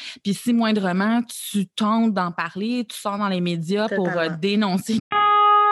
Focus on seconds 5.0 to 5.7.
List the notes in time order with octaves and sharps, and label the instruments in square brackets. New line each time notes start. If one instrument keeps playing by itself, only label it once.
[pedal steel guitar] G#4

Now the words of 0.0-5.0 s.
Puis, si moindrement tu tentes d'en parler, tu sors dans les médias pour euh, dénoncer